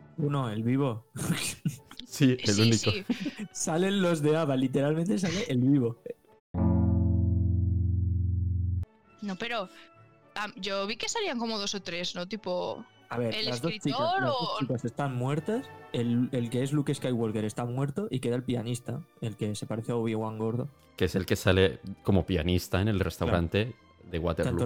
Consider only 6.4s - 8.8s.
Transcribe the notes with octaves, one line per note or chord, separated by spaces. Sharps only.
F2 A2